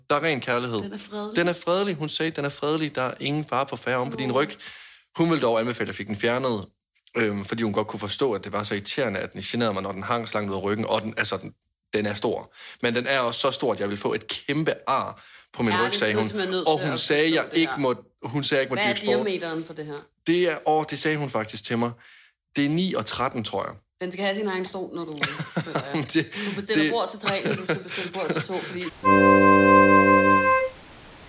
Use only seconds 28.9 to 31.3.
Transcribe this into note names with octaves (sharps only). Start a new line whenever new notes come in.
G2 C5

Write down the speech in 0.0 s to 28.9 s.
Der er ren kærlighed. Den er fredelig. Den er fredelig. Hun sagde, den er fredelig. Der er ingen fare på færre om på din ryg. Hun ville dog anbefale, at jeg fik den fjernet, øhm, fordi hun godt kunne forstå, at det var så irriterende, at den generede mig, når den hang så langt ud af ryggen, og den, altså, den, den er stor. Men den er også så stor, at jeg vil få et kæmpe ar på min Ja, ryg, sagde hun. Og hun sagde, jeg ikke må, hun sagde, jeg ikke må Hvad er dyrke sport. diameteren på det her? Det er, åh, det sagde hun faktisk til mig. Det er 9 og 13, tror jeg. Den skal have sin egen stol, når du. Det- Du bestiller det- bord til tre, men du skal bestille bord til to, fordi